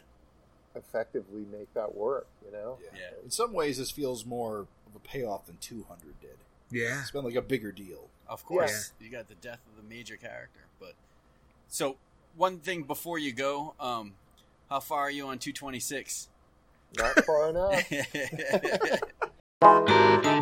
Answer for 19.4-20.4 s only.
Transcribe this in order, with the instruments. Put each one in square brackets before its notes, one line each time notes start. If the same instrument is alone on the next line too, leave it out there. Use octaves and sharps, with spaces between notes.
[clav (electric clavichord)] E3 G#3 [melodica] D#4 F4 F#4
[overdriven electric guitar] G#2 A#4 [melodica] E4 C5 D5 [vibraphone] F#4 G4 A5
[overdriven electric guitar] D3 [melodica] D#4 G#4 E5 [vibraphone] A5